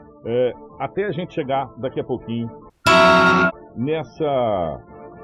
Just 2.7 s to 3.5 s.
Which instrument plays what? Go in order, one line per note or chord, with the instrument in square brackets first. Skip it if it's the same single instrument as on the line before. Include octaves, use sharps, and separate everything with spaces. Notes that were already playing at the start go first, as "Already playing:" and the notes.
[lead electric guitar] F2 F#3 [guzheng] E4 [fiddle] E5 A#5 [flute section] C#6 F6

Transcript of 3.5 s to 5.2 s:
nessa